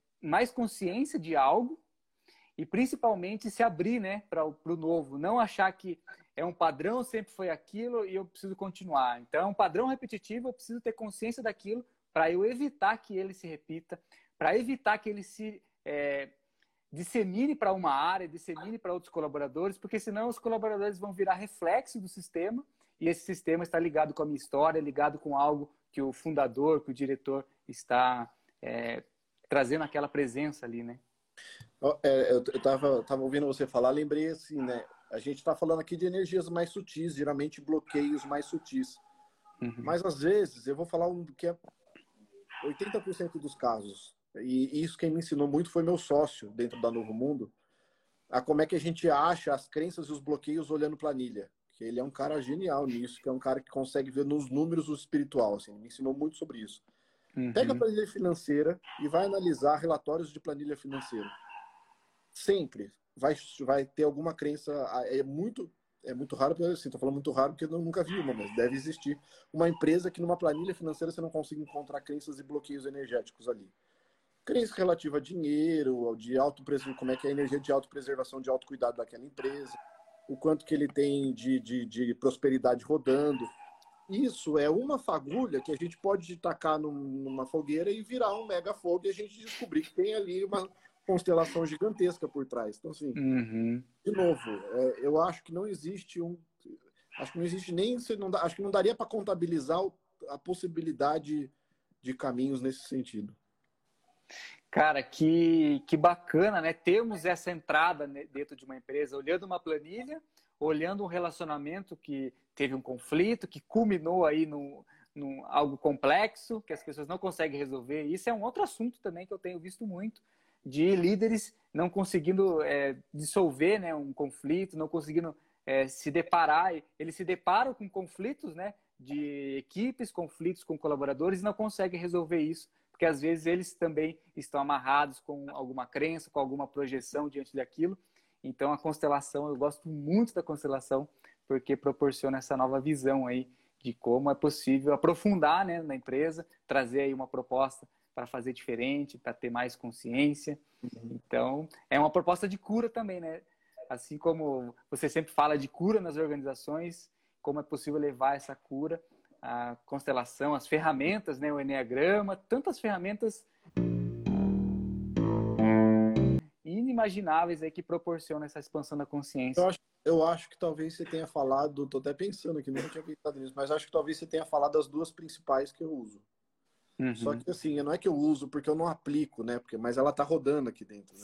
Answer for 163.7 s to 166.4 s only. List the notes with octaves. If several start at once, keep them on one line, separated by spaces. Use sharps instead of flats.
A#1
D#1
A1
A2
C2